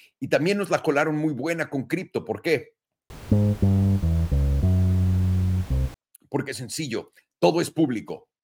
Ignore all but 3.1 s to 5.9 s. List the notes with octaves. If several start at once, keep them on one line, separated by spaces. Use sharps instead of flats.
G#2
G2
E2
C#2
F#2
C2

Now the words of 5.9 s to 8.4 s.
Porque es sencillo, todo es público.